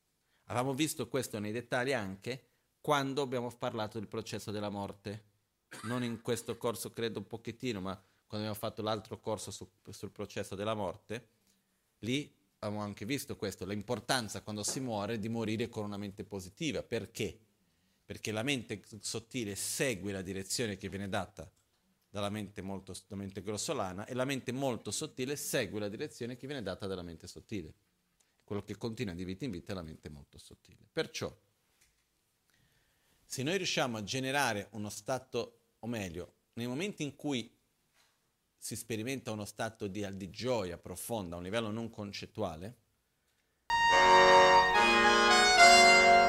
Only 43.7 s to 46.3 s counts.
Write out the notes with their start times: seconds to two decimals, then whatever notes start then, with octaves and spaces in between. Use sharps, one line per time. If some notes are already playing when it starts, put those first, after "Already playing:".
Already playing: A#5
43.89 F#2 D#3 F#3 A#3
44.73 A#2 G#3 G#5
45.02 G#5
45.30 F#5
45.58 G#2 F#3 A#3 F5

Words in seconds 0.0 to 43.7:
Avevamo visto questo nei dettagli anche quando abbiamo parlato del processo della morte. Non in questo corso, credo un pochettino, ma quando abbiamo fatto l'altro corso su, sul processo della morte, lì abbiamo anche visto questo, l'importanza quando si muore di morire con una mente positiva. Perché? Perché la mente sottile segue la direzione che viene data dalla mente, molto, dalla mente grossolana e la mente molto sottile segue la direzione che viene data dalla mente sottile. Quello che continua di vita in vita è la mente molto sottile. Perciò, se noi riusciamo a generare uno stato, o meglio, nei momenti in cui si sperimenta uno stato di, di gioia profonda a un livello non concettuale,